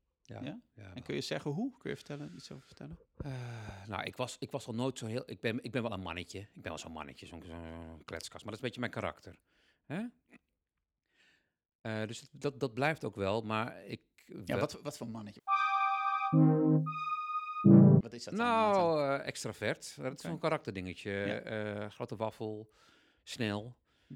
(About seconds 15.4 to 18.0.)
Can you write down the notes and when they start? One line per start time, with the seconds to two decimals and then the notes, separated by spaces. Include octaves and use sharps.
15.47 G5 D6 D#6
16.32 D#3 C4
16.86 D#6
17.64 A2 C#3 E3 G3 G#3